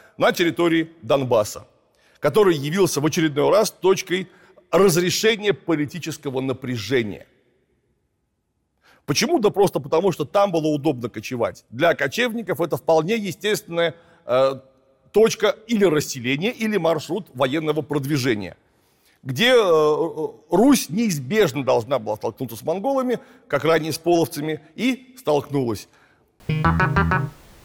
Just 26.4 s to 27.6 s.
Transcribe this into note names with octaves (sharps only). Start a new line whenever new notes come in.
C3 D#3
E2 E3
C3 D#3 F#3
E2 G3
C3 D#3 F#3